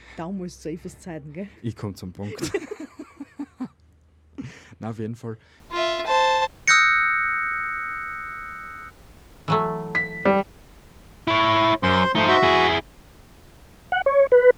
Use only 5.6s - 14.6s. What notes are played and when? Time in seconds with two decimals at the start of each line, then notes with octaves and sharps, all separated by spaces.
5.72 F4 E5
6.06 C5 A5
6.68 D#6 E6 F#6 G6 A#6 C#7
9.48 E3 F#3 A3
9.95 B6
10.25 G3
11.28 E4 C#5
11.83 F#2 C5 C6
12.15 F3 A3 D#4 C5
12.28 F#4 E5
12.43 E4 G#4
13.92 F#5
14.06 C#5
14.32 B4